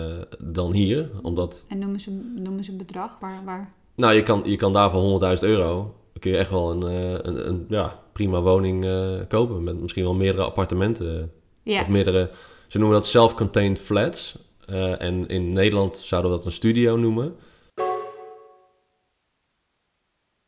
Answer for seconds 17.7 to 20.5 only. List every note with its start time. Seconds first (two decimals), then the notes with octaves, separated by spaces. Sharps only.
17.78 F#4 G#4 A4 C#5 F#5 C#6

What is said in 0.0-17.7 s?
dan hier. Omdat... En noemen ze, noemen ze een bedrag? Waar, waar... Nou, je kan, je kan daar voor 100.000 euro kun je echt wel een, een, een ja, prima woning kopen. Met misschien wel meerdere appartementen. Ja. Of meerdere, ze noemen dat self-contained flats. Uh, en in Nederland zouden we dat een studio noemen.